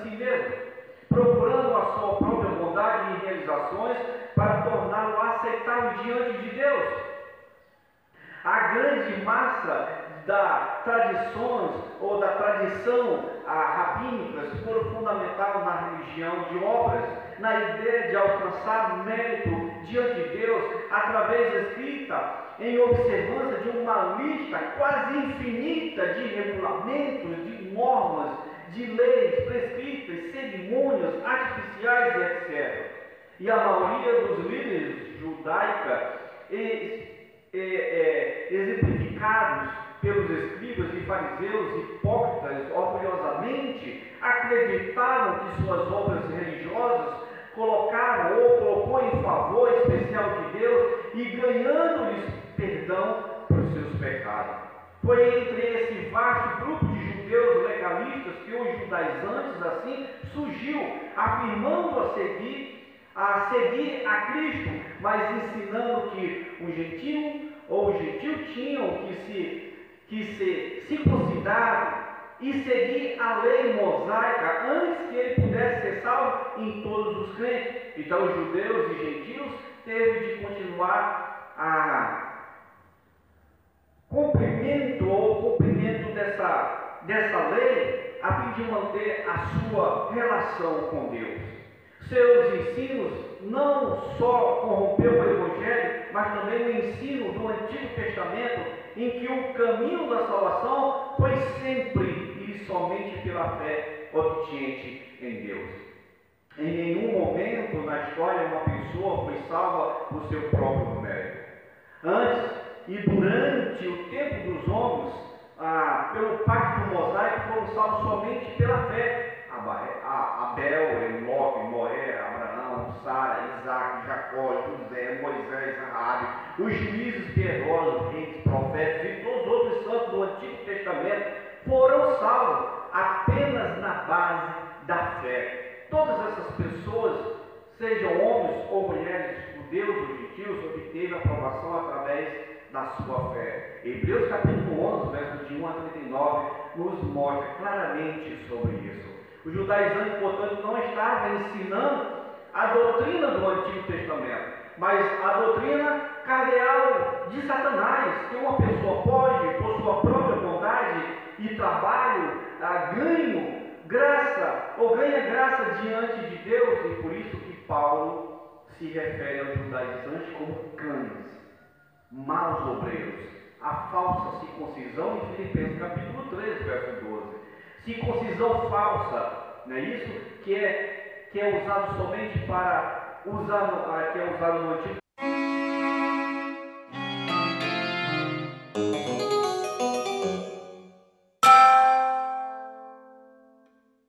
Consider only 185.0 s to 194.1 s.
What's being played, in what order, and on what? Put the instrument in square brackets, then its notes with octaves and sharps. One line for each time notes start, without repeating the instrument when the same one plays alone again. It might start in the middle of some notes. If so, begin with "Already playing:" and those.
[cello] C#4 E4
[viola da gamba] C3 G3 C#4
[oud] F3 E4 D#5 [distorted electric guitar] E5
[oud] F3 A3 E4 [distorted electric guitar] F4
[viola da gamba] C3 D#3
[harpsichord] G#2
D3
B2
G#4
G#4
F#4
D#5
B3
D#5
G4
F#2
[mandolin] A3 C4 G5 [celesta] E6